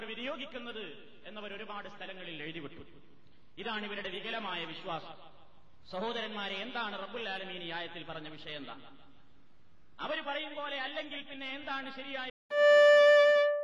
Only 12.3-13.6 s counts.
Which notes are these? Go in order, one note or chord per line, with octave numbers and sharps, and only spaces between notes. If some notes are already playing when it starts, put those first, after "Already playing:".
D5